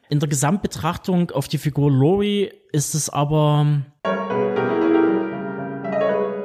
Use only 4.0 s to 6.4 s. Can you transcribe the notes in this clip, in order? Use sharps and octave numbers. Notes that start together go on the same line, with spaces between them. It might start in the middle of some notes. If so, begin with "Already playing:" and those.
G3 A#4 C#5
B2 G#4 B4
B2 G4 A#4
E4 G#4
C#4 E4 G#4
G4 A#4
G3
C#3
C#3
G3 E5
D#5
C#5
G#3 G#4 B4